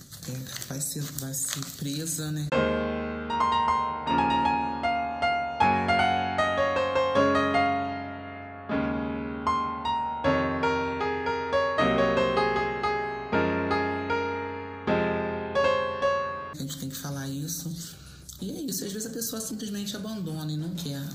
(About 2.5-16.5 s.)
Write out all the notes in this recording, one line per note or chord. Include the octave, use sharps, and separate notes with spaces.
D#2 D#3 G#3 C5
A#5
C6
A#5
C6
D#2 C#3 F3 A#5
G#5
A#5
G#5
F5
F5
F#2 C#3 F#3 A#3 G#5
F5
F#5
D#5
C#5
C5
C5
F#2 C#3 G#3 C#5
D#5
F5
D#2 C#3 G#3
C6
A#5
F2 C3 D#3 C#5
A#4
G#4
A#4
C#5
C2 C3 F#3 A#3 D#5
C#5
C5
G#4
G#4
G#4
F#2 F3 G#3 A#4
G#4
A#4
F2 C3 F3 G#3
C#5
C5
C#5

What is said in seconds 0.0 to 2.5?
é, vai, ser, vai ser presa, né?